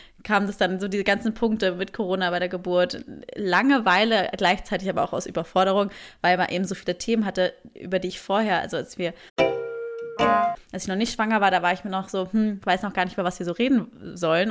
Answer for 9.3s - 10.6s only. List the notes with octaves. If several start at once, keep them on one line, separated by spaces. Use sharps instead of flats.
C3 E4 A#4 G5
G#3 A#3 D4 C#5 F5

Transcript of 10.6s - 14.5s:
als ich noch nicht schwanger war, da war ich mir noch so, hm, weiß noch gar nicht, über was wir so reden sollen.